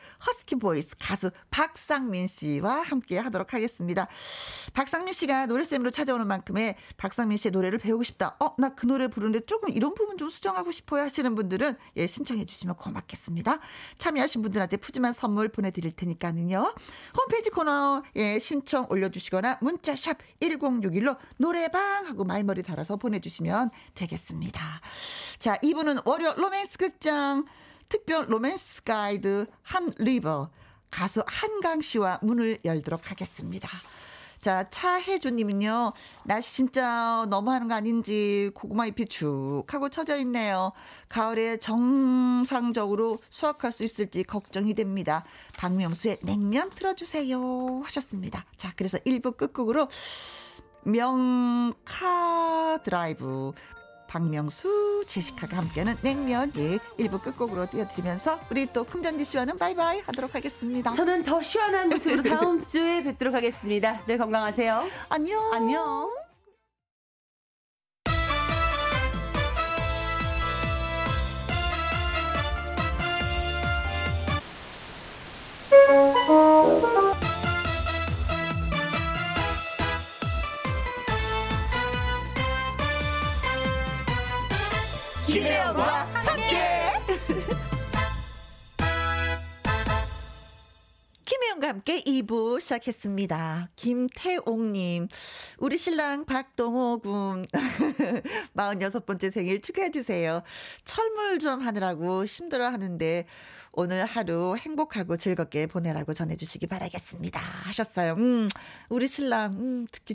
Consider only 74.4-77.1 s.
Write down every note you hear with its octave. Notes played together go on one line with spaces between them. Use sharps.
C#5
C#4
B5
D#4
E2
A#4
G4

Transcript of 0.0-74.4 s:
허스키 보이스 가수 박상민 씨와 함께 하도록 하겠습니다. 박상민 씨가 노래쌤으로 찾아오는 만큼의 박상민 씨의 노래를 배우고 싶다. 어, 나그 노래 부르는데 조금 이런 부분 좀 수정하고 싶어요 하시는 분들은 예, 신청해 주시면 고맙겠습니다. 참여하신 분들한테 푸짐한 선물 보내드릴 테니까는요. 홈페이지 코너에 예, 신청 올려주시거나 문자샵 1061로 노래방 하고 말머리 달아서 보내주시면 되겠습니다. 자, 2부는 월요 로맨스 극장 특별 로맨스 가이드 한 River 가수 한강 씨와 문을 열도록 하겠습니다. 자, 차혜주님은요, 날씨 진짜 너무하는 거 아닌지 고구마 잎이 축 하고 처져 있네요. 가을에 정상적으로 수확할 수 있을지 걱정이 됩니다. 박명수의 냉면 틀어주세요. 하셨습니다. 자, 그래서 1부 끝곡으로 명카드라이브 박명수, 제시카가 함께하는 냉면 예, 일부 끝곡으로 띄워드리면서 우리 또 금잔디 씨와는 바이바이 하도록 하겠습니다. 저는 더 시원한 모습으로 다음 주에 뵙도록 하겠습니다. 늘 건강하세요. 안녕. 안녕.